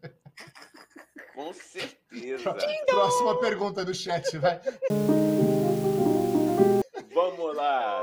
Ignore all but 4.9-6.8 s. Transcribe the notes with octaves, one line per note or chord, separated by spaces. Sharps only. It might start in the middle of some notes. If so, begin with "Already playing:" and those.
Already playing: D3 G#3
D#4
C3 D#3 G#3
F4
G4
G4
B2 G3 F4
D#4
F4
D#4
F4
B2 G#3 G4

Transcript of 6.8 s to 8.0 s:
Vamos lá.